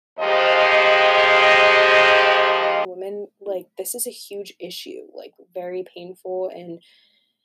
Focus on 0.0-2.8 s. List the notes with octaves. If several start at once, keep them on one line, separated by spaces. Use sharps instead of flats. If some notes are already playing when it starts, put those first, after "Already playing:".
D#2 F3 G#3 G4 C5 D#5